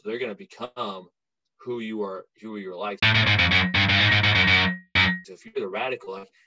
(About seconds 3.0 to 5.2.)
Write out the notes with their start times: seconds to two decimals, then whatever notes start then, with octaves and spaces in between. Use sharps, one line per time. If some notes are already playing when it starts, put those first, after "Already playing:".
3.03 A2
3.15 A2
3.27 G#2
3.39 F2
3.52 F#2
3.75 G2
3.89 G2
3.99 G#2
4.12 G#2
4.24 G#2
4.35 F#2
4.48 F#2
4.96 F#2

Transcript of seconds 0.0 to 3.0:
So they're going to become who you are, who you're like.